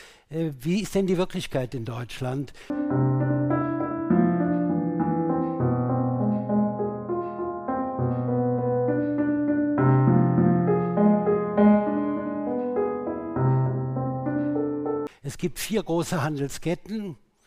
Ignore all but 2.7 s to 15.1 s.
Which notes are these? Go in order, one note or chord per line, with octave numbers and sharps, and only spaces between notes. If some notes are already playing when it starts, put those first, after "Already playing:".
Already playing: C4 D4
C3
D4
E4
E4
F3
D4
E3
E3
C4
B2
C4
G#3
G#3
G#4
F4
F4
C4
B2
B3
B3
D4
D4
D4
C3
F3
F3
G#4
G#3
G#4
G#3
D4
D4
B3
G#4
E4
C3
C3
C4
D4
A4
A4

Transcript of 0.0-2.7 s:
äh, wie ist denn die Wirklichkeit in Deutschland?